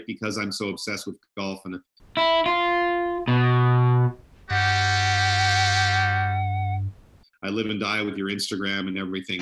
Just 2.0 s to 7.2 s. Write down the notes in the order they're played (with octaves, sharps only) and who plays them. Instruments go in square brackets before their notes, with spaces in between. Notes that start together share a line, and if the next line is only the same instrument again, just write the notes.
[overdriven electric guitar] E4
F4
B2
[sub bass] G2 [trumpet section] G3 F#4 G4 [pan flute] F#5